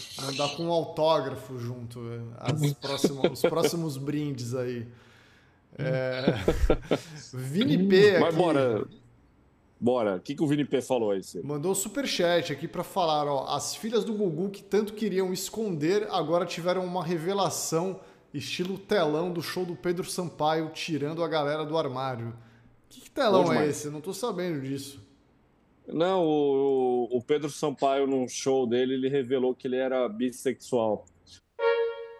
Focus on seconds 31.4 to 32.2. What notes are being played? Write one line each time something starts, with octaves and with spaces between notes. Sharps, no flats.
A#4 C#5